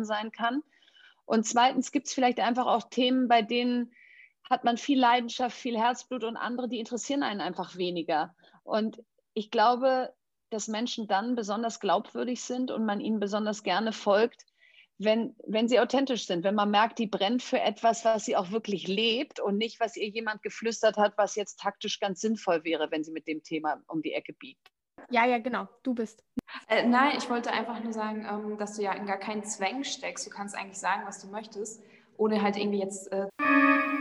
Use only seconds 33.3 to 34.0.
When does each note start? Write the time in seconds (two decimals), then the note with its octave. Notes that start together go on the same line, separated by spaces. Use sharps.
33.39 D4
33.42 D#5
33.45 C#4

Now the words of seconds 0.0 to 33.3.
sein kann. Und zweitens gibt es vielleicht einfach auch Themen, bei denen hat man viel Leidenschaft, viel Herzblut und andere, die interessieren einen einfach weniger. Und ich glaube, dass Menschen dann besonders glaubwürdig sind und man ihnen besonders gerne folgt, wenn, wenn sie authentisch sind, wenn man merkt, die brennt für etwas, was sie auch wirklich lebt und nicht, was ihr jemand geflüstert hat, was jetzt taktisch ganz sinnvoll wäre, wenn sie mit dem Thema um die Ecke biegt. Ja, ja, genau, du bist. Äh, nein, ich wollte einfach nur sagen, ähm, dass du ja in gar keinen Zwang steckst. Du kannst eigentlich sagen, was du möchtest, ohne halt irgendwie jetzt äh,